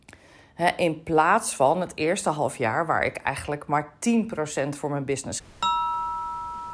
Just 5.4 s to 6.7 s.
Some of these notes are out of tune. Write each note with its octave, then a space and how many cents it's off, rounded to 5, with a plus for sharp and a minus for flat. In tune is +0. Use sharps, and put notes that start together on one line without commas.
A#5 +45 E6 +0